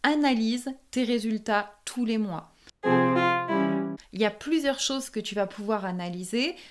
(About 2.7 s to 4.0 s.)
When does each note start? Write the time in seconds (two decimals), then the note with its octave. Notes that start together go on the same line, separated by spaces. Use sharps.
2.83 C3 F3 C4 G#4
3.16 F4
3.48 E3 G3 C#4 E4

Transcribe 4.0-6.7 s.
Il y a plusieurs choses que tu vas pouvoir analyser.